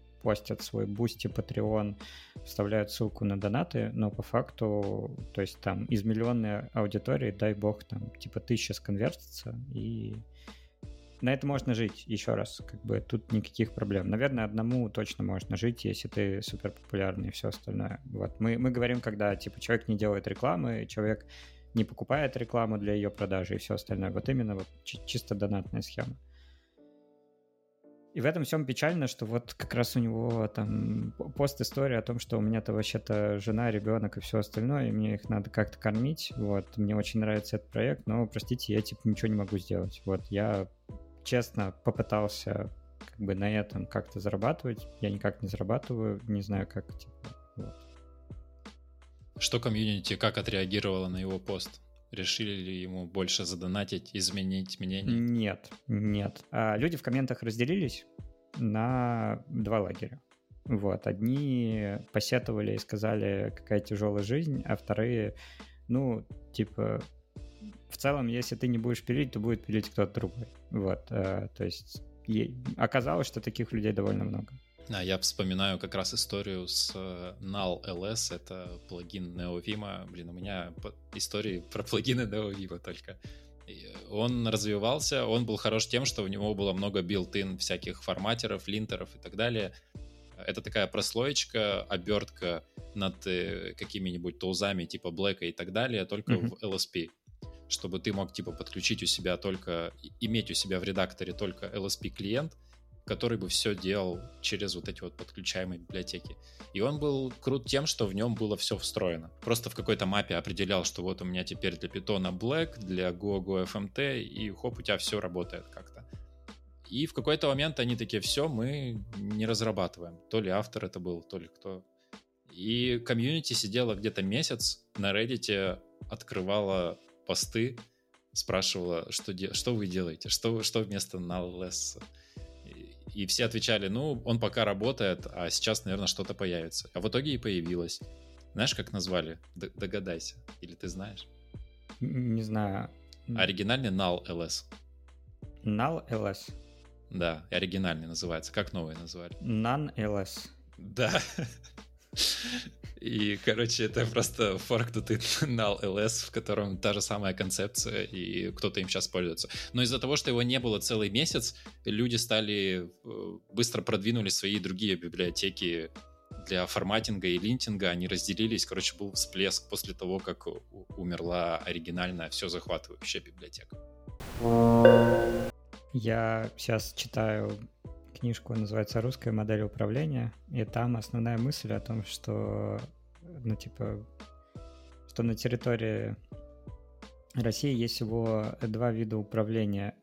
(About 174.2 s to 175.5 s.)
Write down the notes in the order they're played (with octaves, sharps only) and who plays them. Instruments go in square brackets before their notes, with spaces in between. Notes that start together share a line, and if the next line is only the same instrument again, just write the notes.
[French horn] A#2
[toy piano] C5